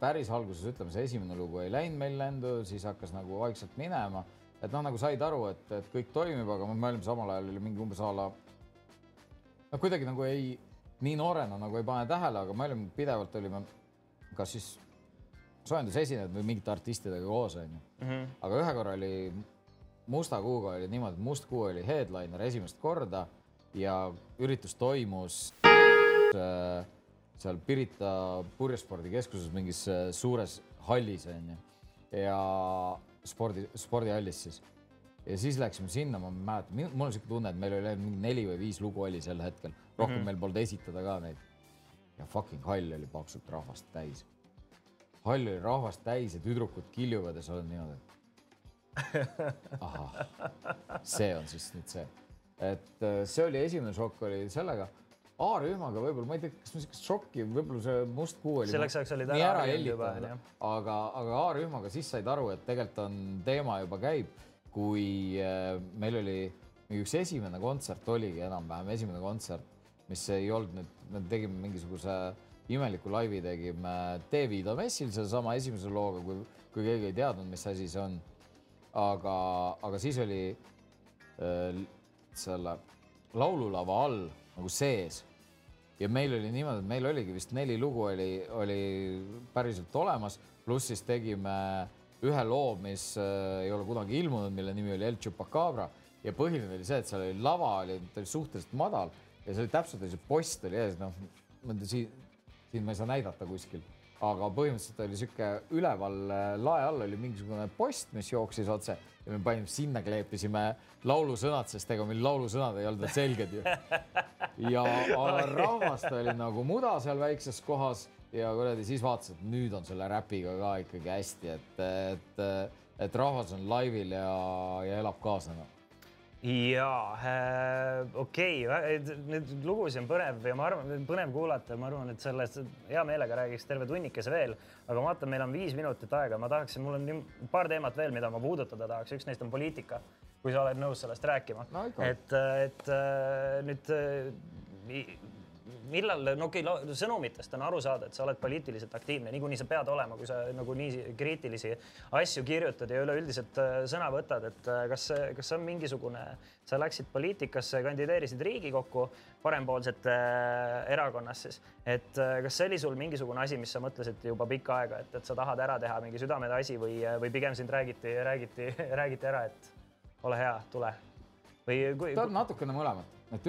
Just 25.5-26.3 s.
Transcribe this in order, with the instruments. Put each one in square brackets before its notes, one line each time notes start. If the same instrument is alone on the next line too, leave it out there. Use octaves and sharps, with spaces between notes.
[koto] G#4 A#4